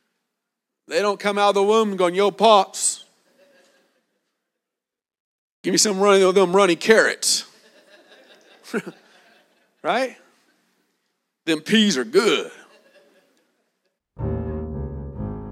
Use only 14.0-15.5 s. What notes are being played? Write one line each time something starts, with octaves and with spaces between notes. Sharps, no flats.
A1 D#2
C#2
G#1 G#2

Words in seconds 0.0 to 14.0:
They don't come out of the womb going, yo, pops, give me some running them runny carrots. right? Them peas are good.